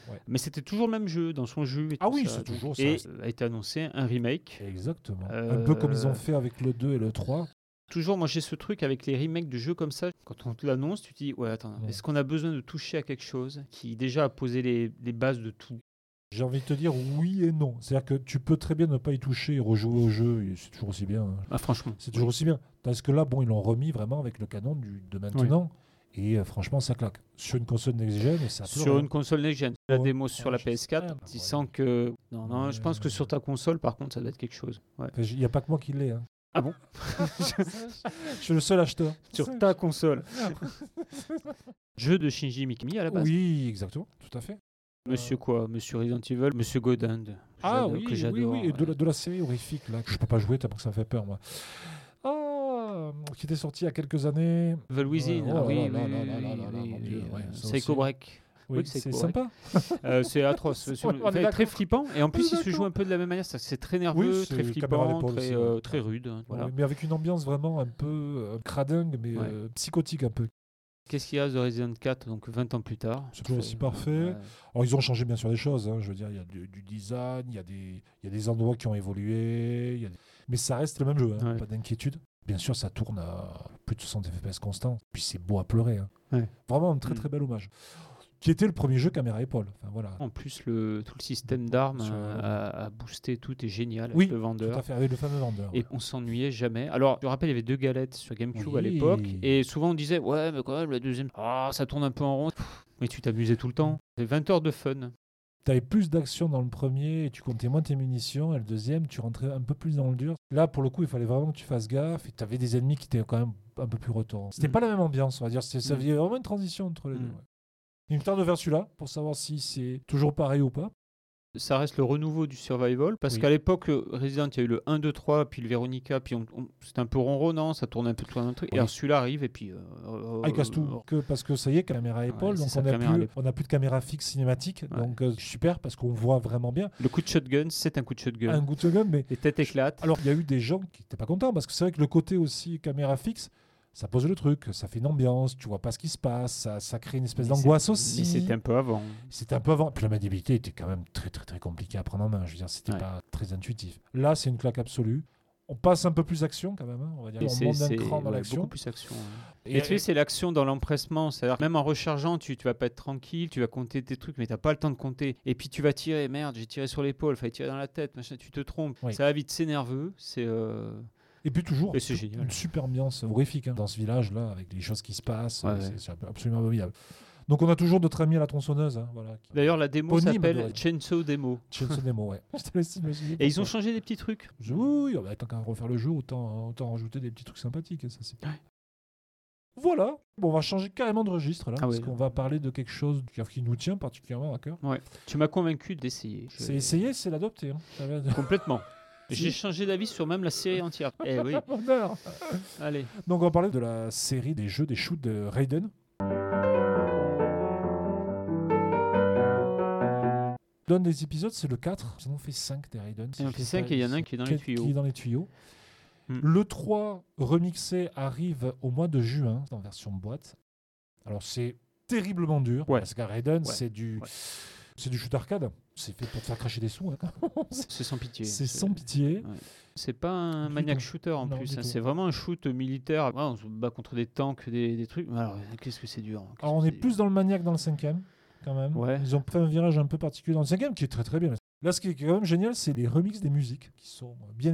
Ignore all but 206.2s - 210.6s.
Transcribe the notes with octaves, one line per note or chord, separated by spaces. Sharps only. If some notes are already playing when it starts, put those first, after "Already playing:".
Already playing: G2
G3
G2
C5
F#3 B4
F2
B4
D3
F2 A4
F#3
F2
G3
G2
E3
G2 A4
G3 A#4
G2 B4
B2 B4
F#3
F#3
B2
B2